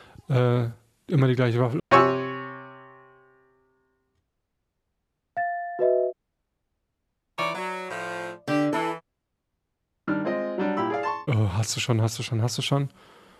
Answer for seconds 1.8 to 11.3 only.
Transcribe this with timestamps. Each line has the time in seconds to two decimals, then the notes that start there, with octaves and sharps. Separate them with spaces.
1.91 C3 C#5 G#5 C#6 E6
5.37 F5 A6
5.79 F#4 B4 D#5 E5
7.39 E3 D#4 C#5 D5
7.54 F#3 D5
7.90 A2 F3
8.48 D3 G4
8.73 E3 E4 A4
10.07 D#3 G3 D4 F6
10.24 G#3 C4 F4 D#5
10.58 F#3 G3 D4
10.77 A#2 E4 G4 B5 E6
10.90 G#4 D5 F5
11.03 A5 C6 C#6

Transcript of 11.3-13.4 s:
Oh, hast du schon, hast du schon, hast du schon.